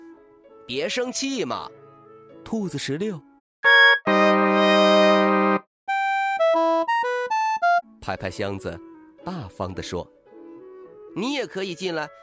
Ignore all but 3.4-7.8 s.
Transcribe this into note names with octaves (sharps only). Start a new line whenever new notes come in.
A#4 C#5 G#6
G3 D#4 C5 D#5
D#5
G5
E5
E4
A#5
B4
A5
F5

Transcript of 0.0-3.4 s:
别生气嘛！”兔子十六